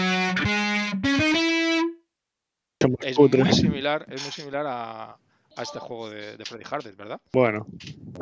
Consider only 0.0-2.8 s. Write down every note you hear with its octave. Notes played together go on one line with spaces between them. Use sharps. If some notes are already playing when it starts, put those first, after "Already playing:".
Already playing: F#3
G#3
C#4
D#4
E4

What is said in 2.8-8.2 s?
es muy similar, es muy similar a, a este juego de, de Freddy Hardest, ¿verdad? Bueno.